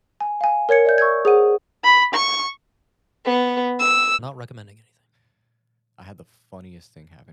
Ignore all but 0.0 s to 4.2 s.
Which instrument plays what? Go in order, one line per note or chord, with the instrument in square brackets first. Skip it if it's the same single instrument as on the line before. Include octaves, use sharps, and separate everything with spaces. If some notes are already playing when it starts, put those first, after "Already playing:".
[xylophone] G#5
F5 G#5
A#4 C#5 G#6 C#7
D5 E5 G6
C#6 E6 G6 G#6
G#4 C5 F#5 D#7
[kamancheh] B5
C#6
[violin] B3
E6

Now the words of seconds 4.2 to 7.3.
not recommending anything. I had the funniest thing happen